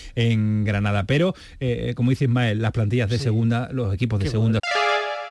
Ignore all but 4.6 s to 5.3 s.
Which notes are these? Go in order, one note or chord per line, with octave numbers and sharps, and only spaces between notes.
G#4 D5 E5 F5